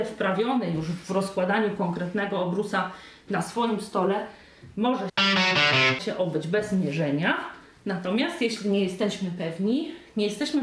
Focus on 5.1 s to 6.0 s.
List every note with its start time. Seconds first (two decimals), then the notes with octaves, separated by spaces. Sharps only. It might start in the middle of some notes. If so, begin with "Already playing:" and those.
5.18 G3
5.37 F#3
5.56 D3
5.73 C3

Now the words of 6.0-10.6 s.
się obyć bez mierzenia. Natomiast jeśli nie jesteśmy pewni, nie jesteśmy